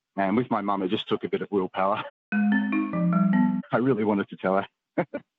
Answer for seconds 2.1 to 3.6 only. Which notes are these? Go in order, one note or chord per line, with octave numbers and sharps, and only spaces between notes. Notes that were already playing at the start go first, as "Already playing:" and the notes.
G#3
C4
D#4
F3
G3
B3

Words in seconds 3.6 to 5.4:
I really wanted to tell her.